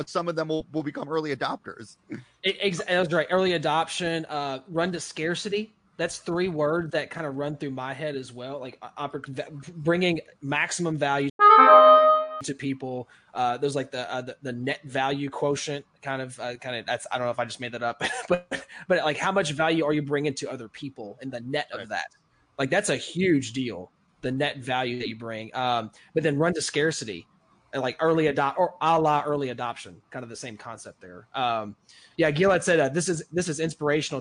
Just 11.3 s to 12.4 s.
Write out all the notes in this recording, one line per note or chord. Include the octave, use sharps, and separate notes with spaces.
G#4
A4
C4
D#5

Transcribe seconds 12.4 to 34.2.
to people uh, there's like the, uh, the, the net value quotient kind of uh, kind of that's i don't know if i just made that up but but like how much value are you bringing to other people and the net of that like that's a huge deal the net value that you bring um, but then run to scarcity like early adopt or a la early adoption, kind of the same concept there. Um, yeah, Gil said uh, this is this is inspirational.